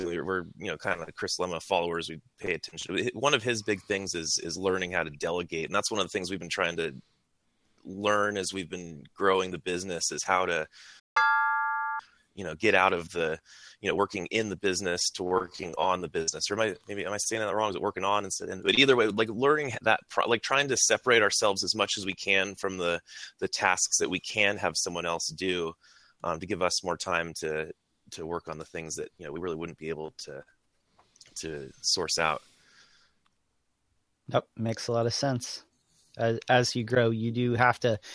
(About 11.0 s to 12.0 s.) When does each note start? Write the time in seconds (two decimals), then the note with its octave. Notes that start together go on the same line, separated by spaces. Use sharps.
11.16 A5 D6 F6 G#6 C7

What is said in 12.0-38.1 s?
you know get out of the you know working in the business to working on the business or am i maybe am i saying that wrong is it working on instead of, but either way like learning that like trying to separate ourselves as much as we can from the the tasks that we can have someone else do um, to give us more time to to work on the things that you know we really wouldn't be able to to source out Nope, makes a lot of sense. As, as you grow, you do have to,